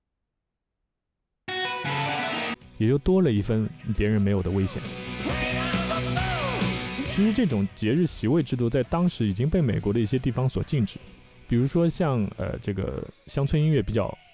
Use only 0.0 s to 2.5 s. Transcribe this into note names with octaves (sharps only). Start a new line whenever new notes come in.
F#4
B4
C#3 A4
D5 F#5
B3 E5
A#3 D#4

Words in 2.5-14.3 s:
也就多了一分别人没有的危险。其实这种节日席位制度在当时已经被美国的一些地方所禁止，比如说像呃这个乡村音乐比较